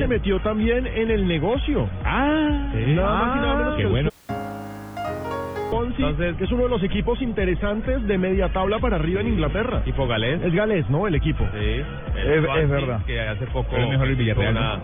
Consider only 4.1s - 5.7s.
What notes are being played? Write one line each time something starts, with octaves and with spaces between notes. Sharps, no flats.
G#1 G#2 G#3 C#4 F5
F5
F1 F2 D#3 G#3 D#5
A#4
C#5
G#4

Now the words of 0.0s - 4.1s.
se metió también en el negocio. Ah, Nada más y nada menos qué que el bueno.